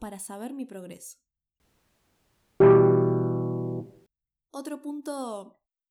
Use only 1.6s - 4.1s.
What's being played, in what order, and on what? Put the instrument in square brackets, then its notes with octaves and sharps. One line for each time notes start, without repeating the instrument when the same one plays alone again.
[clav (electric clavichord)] B2 E3 G3 [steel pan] G4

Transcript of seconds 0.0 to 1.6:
para saber mi progreso.